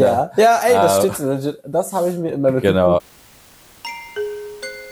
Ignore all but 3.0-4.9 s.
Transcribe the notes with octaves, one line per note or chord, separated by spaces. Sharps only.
A#5 C7 D7
G#4
C5 F#6 C7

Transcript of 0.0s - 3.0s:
Ja, ja, ey, das Äh, steht legit. Das habe ich mir in meinem Genau.